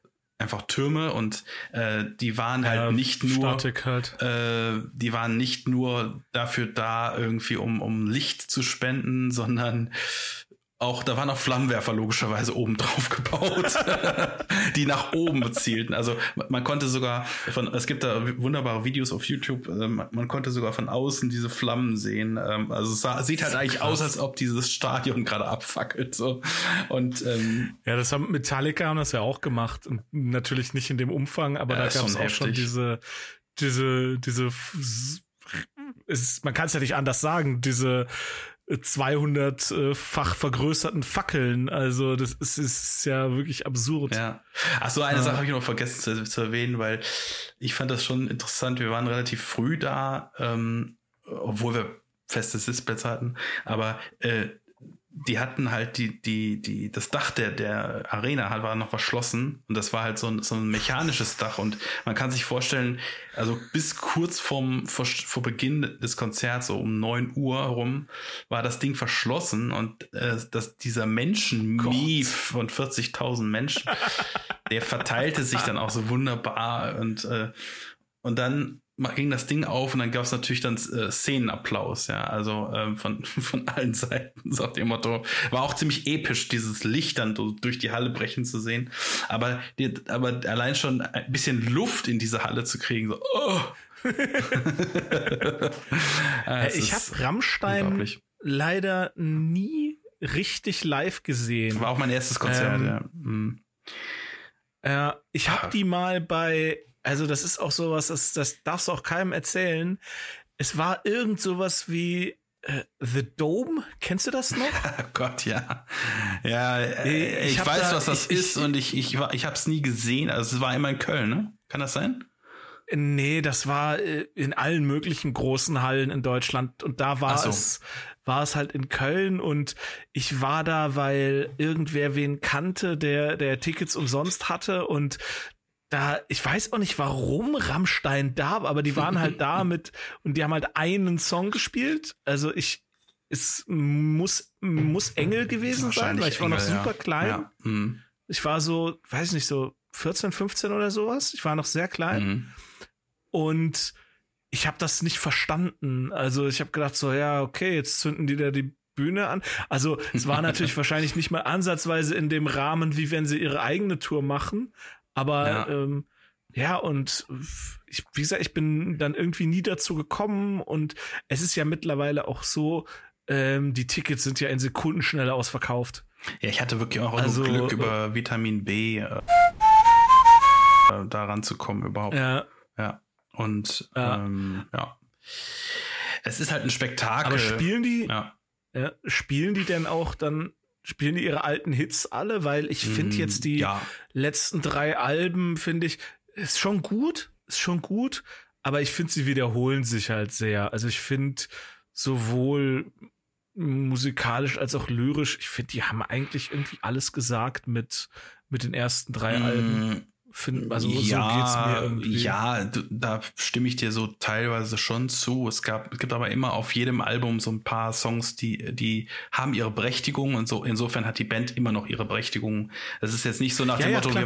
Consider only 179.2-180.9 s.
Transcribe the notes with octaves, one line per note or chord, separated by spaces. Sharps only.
F5
A5
A#5
C6
A#5
C#6